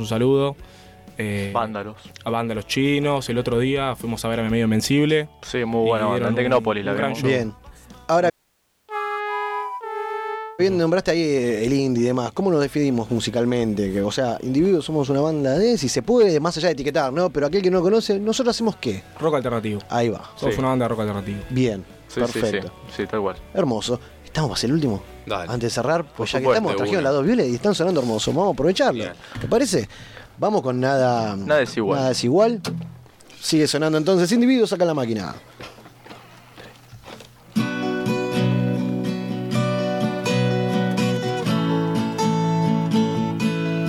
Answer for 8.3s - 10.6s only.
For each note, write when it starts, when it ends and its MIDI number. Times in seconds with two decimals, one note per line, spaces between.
8.91 9.68 68
8.91 9.17 80
8.91 9.17 86
8.91 9.17 88
9.26 9.76 79
9.26 9.76 83
9.82 10.34 68
9.82 10.56 69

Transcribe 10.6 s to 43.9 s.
bien, nombraste ahí eh, el indie y demás. ¿Cómo nos definimos musicalmente? Que, o sea, individuos somos una banda de, si se puede, más allá de etiquetar, ¿no? Pero aquel que no conoce, ¿nosotros hacemos qué? Rock alternativo. Ahí va. Somos Sí. una banda de rock alternativo. Bien, Sí, perfecto. Sí, sí. sí, tal cual. Hermoso. ¿Estamos para hacer el último? Dale. Antes de cerrar, pues ya que estamos, trajeron las dos violas y están sonando hermosos. Vamos a aprovecharlo. ¿Te parece? Vamos con nada. Nada desigual. Nada desigual. Sigue sonando entonces. Individuos, saca la máquina.